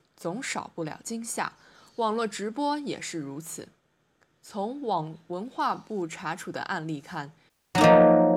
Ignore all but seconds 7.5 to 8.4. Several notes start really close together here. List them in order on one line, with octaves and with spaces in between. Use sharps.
F#3 D#4 A#3 F3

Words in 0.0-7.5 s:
总少不了惊吓。网络直播也是如此。从网文化部查处的案例看，